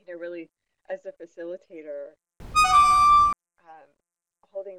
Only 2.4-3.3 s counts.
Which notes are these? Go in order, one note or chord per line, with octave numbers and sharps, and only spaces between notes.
D#6
F#5
D6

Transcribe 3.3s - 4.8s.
um, holding